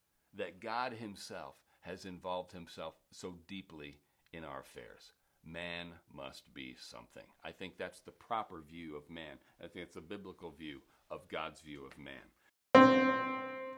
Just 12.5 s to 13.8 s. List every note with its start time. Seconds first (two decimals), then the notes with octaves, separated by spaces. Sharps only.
12.75 C4